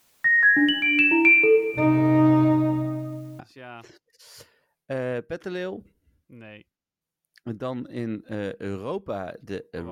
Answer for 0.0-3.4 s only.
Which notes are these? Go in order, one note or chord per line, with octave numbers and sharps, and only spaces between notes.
A#6
G#6
D4
F#7
D7
E7
E4
D7
A4
C3 D#4